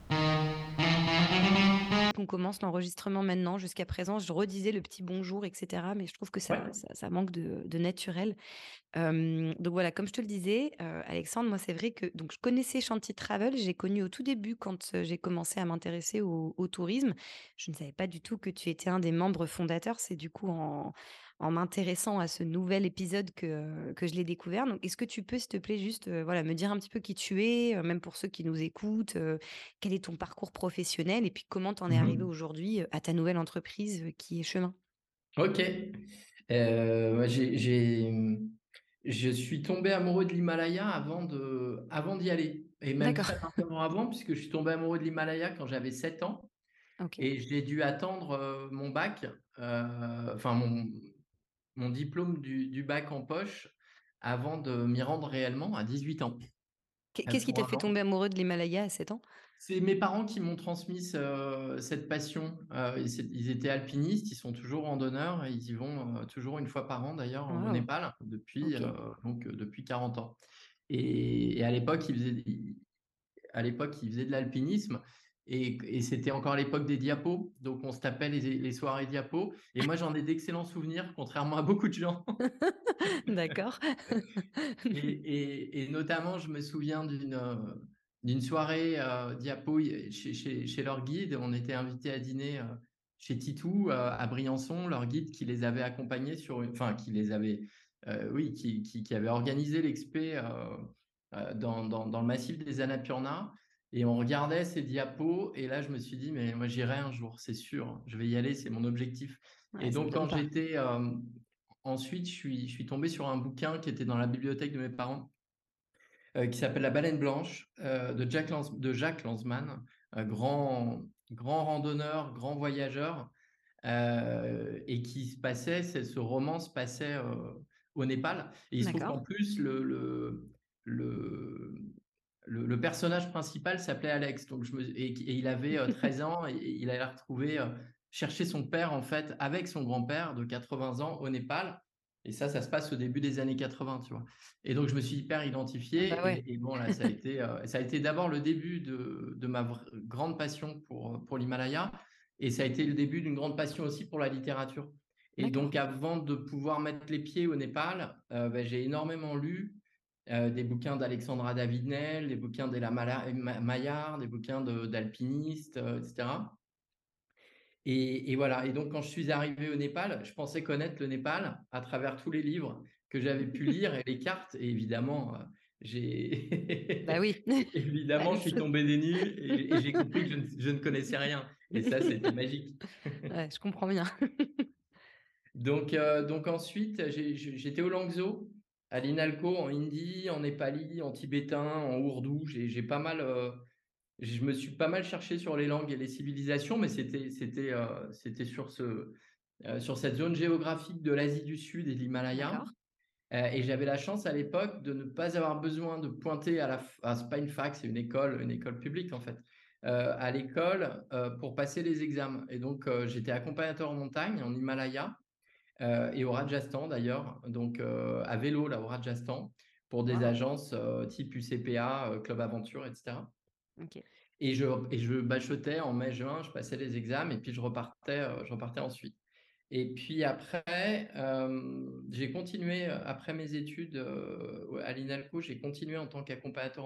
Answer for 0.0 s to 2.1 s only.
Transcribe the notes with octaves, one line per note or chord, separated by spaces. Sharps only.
D#3
D#3
E3
E3
F3
F#3
G3
G3
G#3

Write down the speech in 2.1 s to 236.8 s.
qu'on commence l'enregistrement maintenant. Jusqu'à présent, je redisais le petit bonjour, etc. Mais je trouve que ça, ça, manque de, naturel. donc voilà, comme je te le disais, euh, Alexandre, moi, c'est vrai que donc je connaissais Chantier Travel. J'ai connu au tout début quand euh, j'ai commencé à m'intéresser au, au, tourisme. Je ne savais pas du tout que tu étais un des membres fondateurs. C'est du coup en, en m'intéressant à ce nouvel épisode que, que je l'ai découvert. Donc, est-ce que tu peux, s'il te plaît, juste euh, voilà, me dire un petit peu qui tu es, euh, même pour ceux qui nous écoutent, euh, quel est ton parcours professionnel et puis comment tu en es arrivé mmh aujourd'hui à ta nouvelle entreprise qui est Chemin? Ok. j'ai, je suis tombé amoureux de l'Himalaya avant, de, avant d'y aller. Et même très avant, puisque je suis tombé amoureux de l'Himalaya quand j'avais 7 ans. Et j'ai dû attendre mon bac, enfin mon, mon diplôme du, bac en poche avant de m'y rendre réellement à 18 ans. Qu'est-ce qui t'a fait tomber amoureux de l'Himalaya à 7 ans? C'est mes parents qui m'ont transmis cette passion. Euh, ils étaient alpinistes, ils sont toujours randonneurs et ils y vont euh, toujours une fois par an d'ailleurs au Népal depuis, euh, donc, depuis 40 ans. Et, à l'époque, ils faisaient, à l'époque, ils faisaient de l'alpinisme et, c'était encore l'époque des diapos, donc on se tapait les, soirées diapos. Et moi, j'en ai d'excellents souvenirs, contrairement à beaucoup de gens. D'accord. et, notamment, je me souviens d'une d'une soirée euh, diapo chez, chez, leur guide. On était invités à dîner euh, chez Titou euh, à Briançon, leur guide qui les avait accompagnés sur une, enfin qui les avait, oui, qui, qui, avait organisé l'expé dans, dans, dans, le massif des Annapurna. Et on regardait ces diapos, et là, je me suis dit, mais moi, j'irai un jour, c'est sûr, je vais y aller, c'est mon objectif. et donc, quand j'étais. Euh, ensuite, je suis, je suis tombé sur un bouquin qui était dans la bibliothèque de mes parents, euh, qui s'appelle La baleine blanche, euh, de, Jack de Jacques Lanzmann, grand, grand randonneur, grand voyageur, et qui se passait, ce roman se passait au Népal. Et il se trouve qu'en plus, le, le, le le, personnage principal s'appelait Alex, donc je me, et, il avait 13 euh, ans et, il allait retrouver, euh, chercher son père en fait avec son grand-père de 80 ans au Népal. Et ça, ça se passe au début des années 80, tu vois. Et donc, je me suis hyper identifié. Ah bah et, bon, là, ça a été, euh, ça a été d'abord le début de, de ma grande passion pour, pour l'Himalaya. Et ça a été le début d'une grande passion aussi pour la littérature. Et donc, avant de pouvoir mettre les pieds au Népal, bah, j'ai énormément lu euh, des bouquins d'Alexandra Davidnel, des bouquins d'Ella Maillard, des bouquins d'alpinistes, euh, etc. Et, voilà. Et donc, quand je suis arrivé au Népal, je pensais connaître le Népal à travers tous les livres que j'avais pu lire et les cartes. Et évidemment, euh, j'ai. bah oui. évidemment, je suis tombé des nues et, j'ai compris que je ne, connaissais rien. Et ça, c'était magique. ouais, je comprends bien. donc, donc ensuite, j'étais au Langzhou à l'INALCO en hindi, en népali, en tibétain, en ourdou. J'ai pas mal, euh, je me suis pas mal cherché sur les langues et les civilisations, mais c'était c'était euh, c'était sur ce euh, sur cette zone géographique de l'Asie du Sud et de l'Himalaya. et j'avais la chance à l'époque de ne pas avoir besoin de pointer à la à fac, c'est une école une école publique en fait. à l'école pour passer les examens. Et donc, j'étais accompagnateur en montagne, en Himalaya, et au Rajasthan d'ailleurs, donc euh, à vélo là au Rajasthan pour des agences euh, type UCPA, Club Aventure, etc. Et je, et je bachotais en mai-juin, je passais les examens et puis je repartais, je repartais ensuite. Et puis après, j'ai continué, après mes études à l'INALCO, j'ai continué en tant qu'accompagnateur